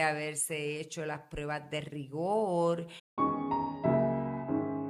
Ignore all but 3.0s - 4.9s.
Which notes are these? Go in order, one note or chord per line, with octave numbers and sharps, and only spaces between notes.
E2 D#3 G#3 C#4 C#6
A#5
C#2 C#3 F#3 A#3 E5
G#2 D#3 G#3 C#4